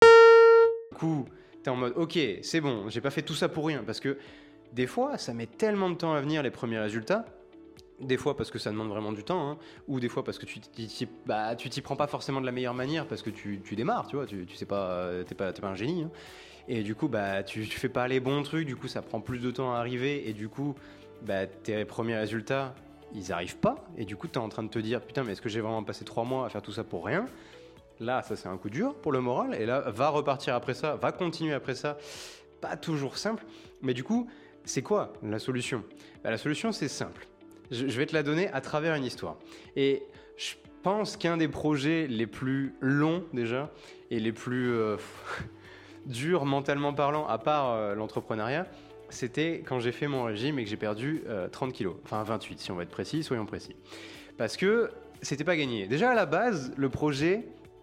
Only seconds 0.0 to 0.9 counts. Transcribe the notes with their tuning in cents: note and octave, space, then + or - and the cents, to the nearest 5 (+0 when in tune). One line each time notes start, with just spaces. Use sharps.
A#4 -35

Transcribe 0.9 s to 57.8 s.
coup, t'es en mode, ok, c'est bon, j'ai pas fait tout ça pour rien parce que des fois, ça met tellement de temps à venir les premiers résultats. Des fois parce que ça demande vraiment du temps, hein, ou des fois parce que tu t'y bah, prends pas forcément de la meilleure manière parce que tu, démarres, tu vois, tu, sais pas, t'es pas, pas un génie. Hein. Et du coup, bah, tu, fais pas les bons trucs, du coup, ça prend plus de temps à arriver, et du coup, bah, tes premiers résultats, ils arrivent pas, et du coup, tu es en train de te dire, putain, mais est-ce que j'ai vraiment passé trois mois à faire tout ça pour rien? Là, ça, c'est un coup dur pour le moral, et là, va repartir après ça, va continuer après ça. Pas toujours simple, mais du coup, c'est quoi la solution? Bah, La solution, c'est simple je, vais te la donner à travers une histoire. Et je pense qu'un des projets les plus longs déjà et les plus euh, durs mentalement parlant, à part euh, l'entrepreneuriat, c'était quand j'ai fait mon régime et que j'ai perdu 30 euh, kilos. Enfin 28 si on va être précis, soyons précis. Parce que c'était pas gagné. Déjà à la base, le projet,